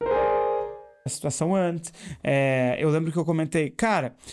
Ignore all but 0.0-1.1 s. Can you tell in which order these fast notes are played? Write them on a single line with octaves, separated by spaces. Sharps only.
A#4 C5 G#4 D5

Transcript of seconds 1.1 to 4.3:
essa situação antes. É, eu lembro que eu comentei, cara,